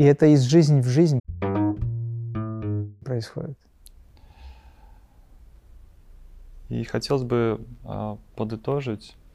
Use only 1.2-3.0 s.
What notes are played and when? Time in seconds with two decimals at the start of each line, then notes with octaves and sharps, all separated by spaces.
1.28 F2
1.42 G2
1.55 G#2
1.76 B2
1.81 A#2
2.35 A2
2.62 G#2